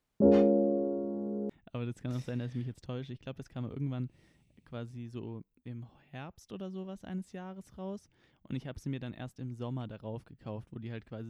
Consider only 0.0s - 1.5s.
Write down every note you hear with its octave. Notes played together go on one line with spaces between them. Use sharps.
G#3 C#4 F4 A#4